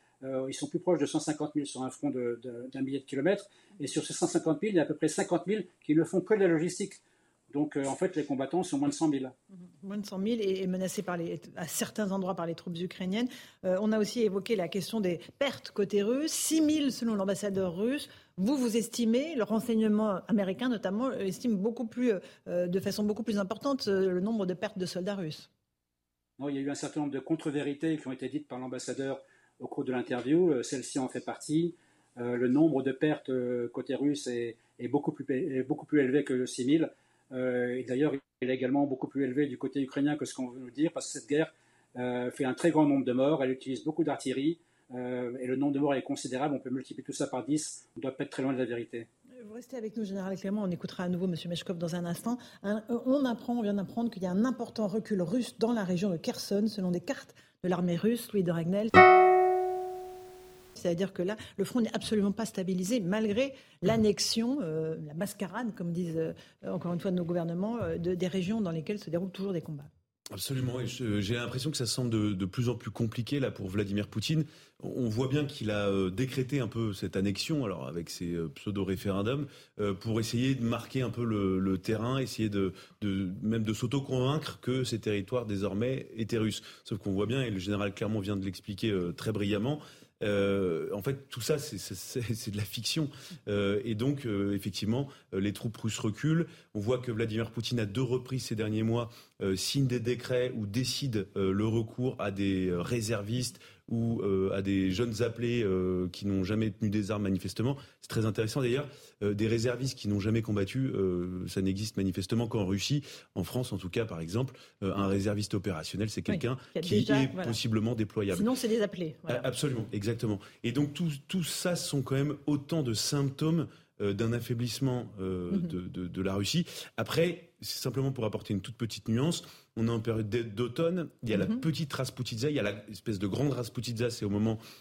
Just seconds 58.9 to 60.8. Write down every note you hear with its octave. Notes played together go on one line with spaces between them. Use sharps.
F#4 D#5 E5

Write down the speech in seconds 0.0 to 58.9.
Euh, ils sont plus proches de 150 000 sur un front d'un millier de kilomètres, et sur ces 150 000, il y a à peu près 50 000 qui ne font que de la logistique. Donc euh, en fait, les combattants sont moins de 100 000. Mhm. Moins de 100 000 et, menacés par les, à certains endroits par les troupes ukrainiennes. Euh, on a aussi évoqué la question des pertes côté russe. 6 000 selon l'ambassadeur russe. Vous, vous estimez, le renseignement américain notamment, estime beaucoup plus, euh, de façon beaucoup plus importante le nombre de pertes de soldats russes. Non, il y a eu un certain nombre de contre-vérités qui ont été dites par l'ambassadeur au cours de l'interview. Celle-ci en fait partie. le nombre de pertes côté russe est, est, beaucoup, plus, est beaucoup plus élevé que 6 000. Euh, et d'ailleurs, il est également beaucoup plus élevé du côté ukrainien que ce qu'on veut nous dire, parce que cette guerre euh, fait un très grand nombre de morts, elle utilise beaucoup d'artillerie, euh, et le nombre de morts est considérable, on peut multiplier tout ça par 10, on ne doit pas être très loin de la vérité. Vous restez avec nous, Général Clément. On écoutera à nouveau M. Meshkov dans un instant. on apprend, on vient d'apprendre qu'il y a un important recul russe dans la région de Kherson, selon des cartes de l'armée russe, Louis de Ragnel.